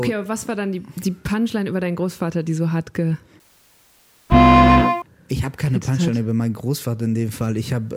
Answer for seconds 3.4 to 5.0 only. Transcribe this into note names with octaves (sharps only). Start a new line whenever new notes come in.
C2 B3 F4